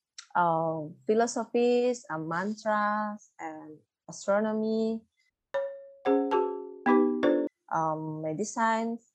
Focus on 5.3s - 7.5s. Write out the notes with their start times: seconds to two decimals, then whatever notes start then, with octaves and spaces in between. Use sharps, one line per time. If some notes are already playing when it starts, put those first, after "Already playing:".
5.54 C#5
6.05 C#4 G#4 C5 F#5
6.31 F#4 G#4 B4 A5
6.86 B3 D#4 G4 B4
7.23 D4 F4 A4 B4 C5 D5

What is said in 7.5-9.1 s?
um, medicine,